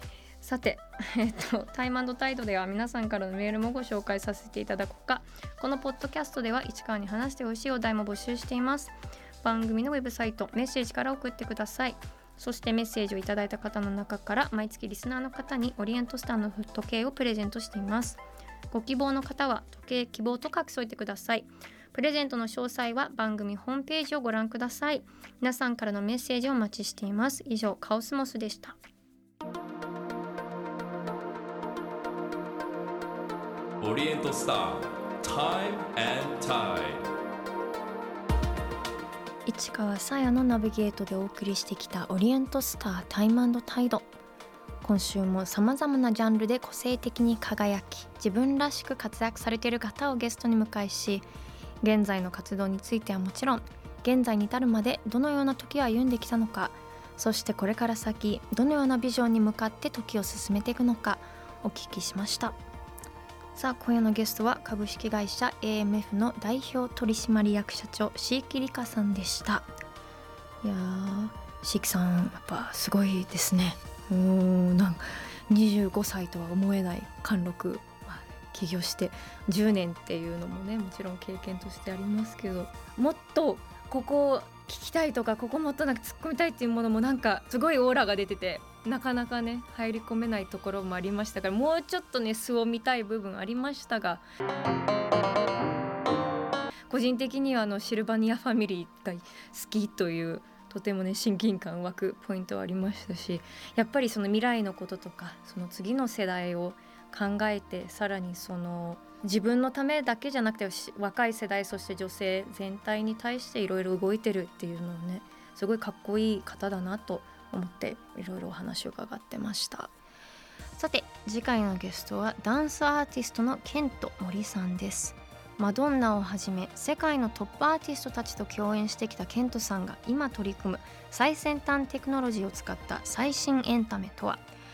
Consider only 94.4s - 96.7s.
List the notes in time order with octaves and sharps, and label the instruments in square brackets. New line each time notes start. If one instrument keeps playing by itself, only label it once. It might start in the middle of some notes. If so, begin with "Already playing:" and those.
Already playing: [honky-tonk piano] C#2 C3 G3
[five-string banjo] C#4
[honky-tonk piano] F2 C3 F3 [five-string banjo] A#3
[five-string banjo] G#3
[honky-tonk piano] A#2 F3 A#3 [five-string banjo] G#3
[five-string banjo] G3
G#3
G3
[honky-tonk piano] F2 C3 D#3
[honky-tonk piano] G2 D#3 A#3 [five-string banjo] C4
[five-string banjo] C#4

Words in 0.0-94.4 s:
さて、えっと、タイムタイドでは皆さんからのメールもご紹介させていただこうか。このポッドキャストでは市川に話してほしいお題も募集しています。番組のウェブサイトメッセージから送ってください。そしてメッセージをいただいた方の中から毎月リスナーの方にオリエントスターの時計をプレゼントしています。ご希望の方は時計希望と書き添えてください。プレゼントの詳細は番組ホームページをご覧ください。皆さんからのメッセージをお待ちしています。以上カオスモスでした。オリエントスター Time and Tide 市川さやのナビゲートでお送りしてきたオリエントスタータイムタイド。今週もさまざまなジャンルで個性的に輝き自分らしく活躍されている方をゲストに迎えし現在の活動についてはもちろん現在に至るまでどのような時を歩んできたのかそしてこれから先どのようなビジョンに向かって時を進めていくのかお聞きしました。さあ今夜のゲストは株式会社 AMF の代表取締役社長椎木里香さんでした。いやー椎木さんやっぱすごいですね。うんなんか 25歳とは思えない貫禄、まあ、起業して 10年っていうのもねもちろん経験としてありますけどもっと ここを聞きたいとかここもっとなんか突っ込みたいっていうものもなんかすごいオーラが出ててなかなかね入り込めないところもありましたからもうちょっとね素を見たい部分ありましたが